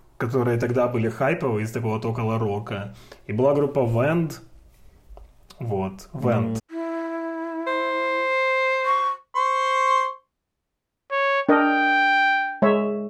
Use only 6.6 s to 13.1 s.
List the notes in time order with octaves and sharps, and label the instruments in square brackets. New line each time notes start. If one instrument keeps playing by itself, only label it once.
[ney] E4
[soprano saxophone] C5
[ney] C#6
[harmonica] C5 C6 C#6
[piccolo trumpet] C#5
[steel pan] D4 A#4 D#5 [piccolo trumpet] G5
[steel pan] G#3 C#5 E5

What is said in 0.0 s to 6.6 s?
которые тогда были хайповые из такого вот около рока. И была группа Vend. Вот, Vend.